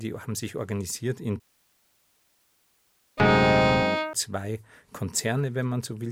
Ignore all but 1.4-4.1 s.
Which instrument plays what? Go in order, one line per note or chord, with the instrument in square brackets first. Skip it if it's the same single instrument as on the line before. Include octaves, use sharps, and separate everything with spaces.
[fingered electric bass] D#1 C3 A3 [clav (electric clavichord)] F#2 G#3 [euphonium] C4 [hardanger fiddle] D#4